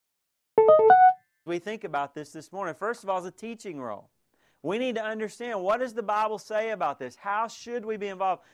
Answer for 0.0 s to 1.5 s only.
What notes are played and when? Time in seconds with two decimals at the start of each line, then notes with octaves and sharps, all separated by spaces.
0.58 A4
0.68 D#5
0.79 A4
0.90 F#5